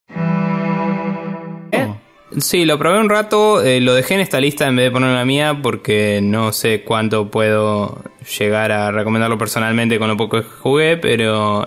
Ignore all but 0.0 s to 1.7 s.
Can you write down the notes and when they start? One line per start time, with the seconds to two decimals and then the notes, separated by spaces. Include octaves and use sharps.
0.11 E3 G3